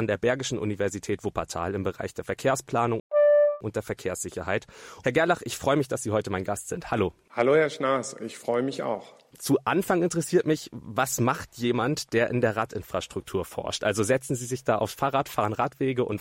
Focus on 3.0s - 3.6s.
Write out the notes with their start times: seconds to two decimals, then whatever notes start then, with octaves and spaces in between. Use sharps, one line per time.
3.13 D5